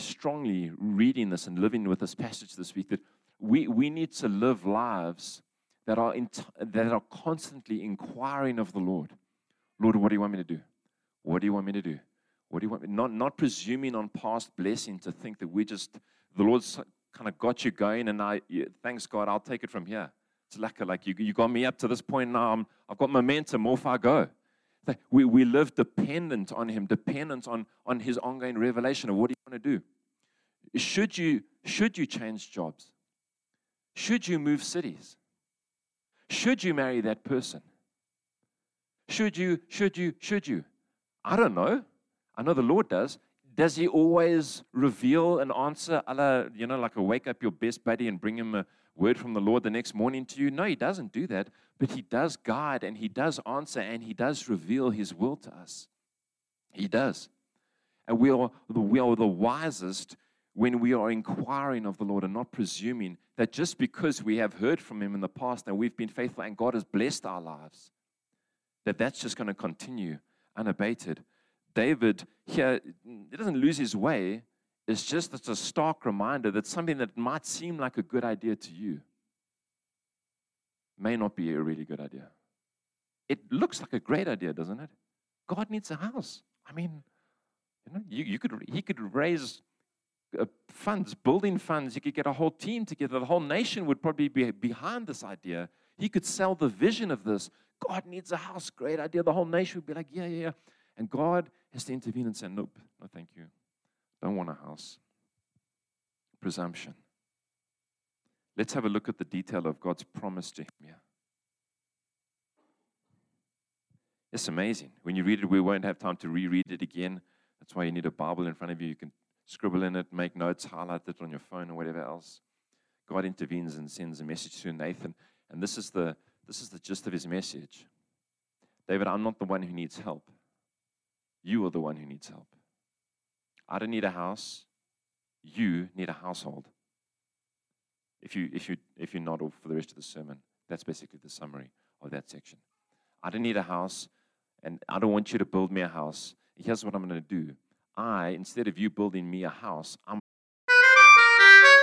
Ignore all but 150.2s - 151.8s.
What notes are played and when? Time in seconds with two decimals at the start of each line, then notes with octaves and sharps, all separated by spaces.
150.69 B4
150.83 C5
150.96 D6
151.17 A#4
151.39 G4
151.63 C#5